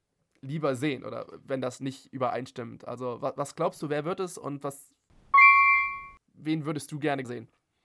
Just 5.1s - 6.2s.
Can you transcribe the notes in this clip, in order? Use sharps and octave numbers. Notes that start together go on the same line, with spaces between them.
C#6 C7 D7